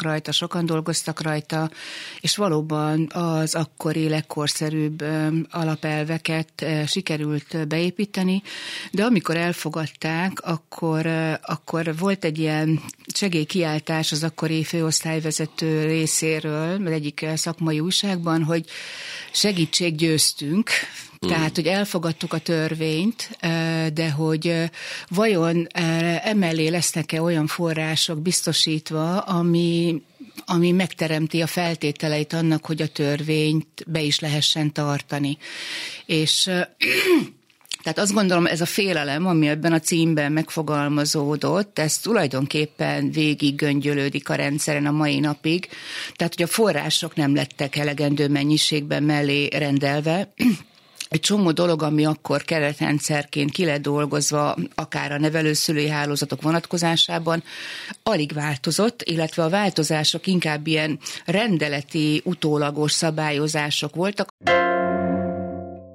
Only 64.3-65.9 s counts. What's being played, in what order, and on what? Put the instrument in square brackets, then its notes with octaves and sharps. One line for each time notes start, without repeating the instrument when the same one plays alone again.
[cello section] F#2 [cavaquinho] F4 [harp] C5 E5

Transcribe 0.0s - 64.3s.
rajta, sokan dolgoztak rajta, és valóban az akkori legkorszerűbb alapelveket sikerült beépíteni, de amikor elfogadták, akkor, akkor volt egy ilyen segélykiáltás az akkori főosztályvezető részéről, egyik szakmai újságban, hogy segítség győztünk, tehát, hogy elfogadtuk a törvényt, de hogy vajon emellé lesznek-e olyan források biztosítva, ami, ami megteremti a feltételeit annak, hogy a törvényt be is lehessen tartani. És tehát azt gondolom, ez a félelem, ami ebben a címben megfogalmazódott, ez tulajdonképpen végig göngyölődik a rendszeren a mai napig. Tehát, hogy a források nem lettek elegendő mennyiségben mellé rendelve, egy csomó dolog, ami akkor keretrendszerként ki lett dolgozva, akár a nevelőszülői hálózatok vonatkozásában, alig változott, illetve a változások inkább ilyen rendeleti, utólagos szabályozások voltak,